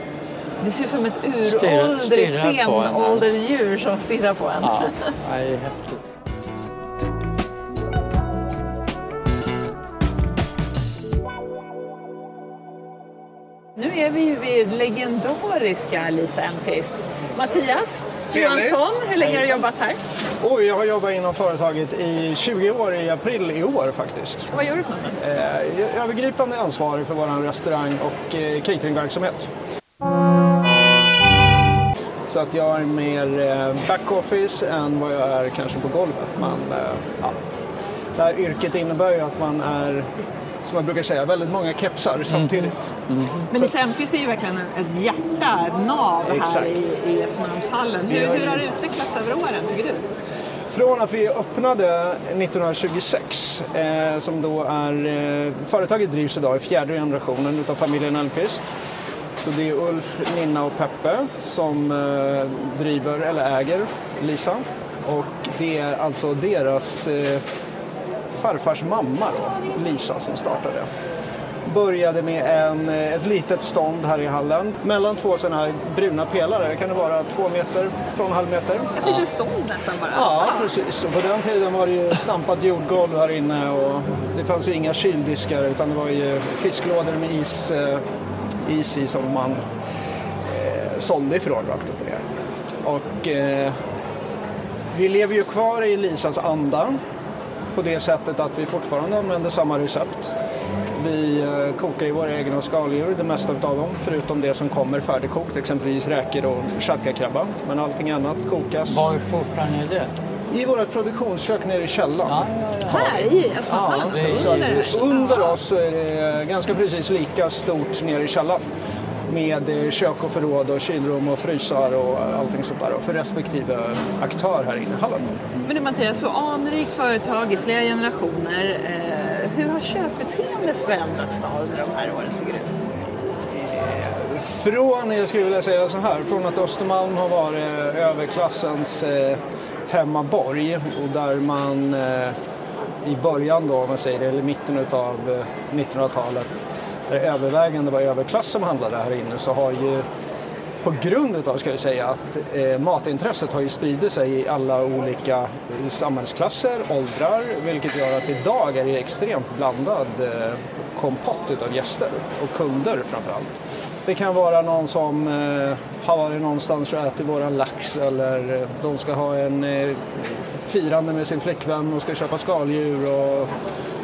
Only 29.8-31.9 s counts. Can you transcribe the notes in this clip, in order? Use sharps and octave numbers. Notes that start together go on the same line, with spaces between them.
F3 C#4
B2 B4
C#2 G2 D#3 G4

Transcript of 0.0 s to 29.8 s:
Det ser ut som ett uråldrigt stenålderdjur som stirrar på en. ja. det är häftigt. Är vi ju vid legendariska Lisa Elmqvist. Mattias. Johansson, hur länge har du jobbat här? Oj, jag har jobbat inom företaget i 20 år i april i år faktiskt. Vad gör du för något? Eh, jag är övergripande ansvarig för vår restaurang och eh, cateringverksamhet.